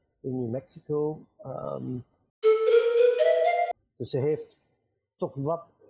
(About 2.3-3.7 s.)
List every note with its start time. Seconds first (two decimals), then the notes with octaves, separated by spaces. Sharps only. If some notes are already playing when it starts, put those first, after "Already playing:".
2.43 A4
2.66 B4
2.71 A#4
2.97 B4
3.19 D#5
3.24 E5
3.45 F5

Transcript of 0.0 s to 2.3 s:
in New Mexico. Um,